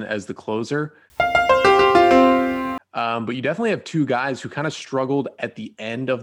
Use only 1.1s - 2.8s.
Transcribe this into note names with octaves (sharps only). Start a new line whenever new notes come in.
F5
F5
C5
G4
G4
F4
C4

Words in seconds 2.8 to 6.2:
Um, but you definitely have two guys who kind of struggled at the end of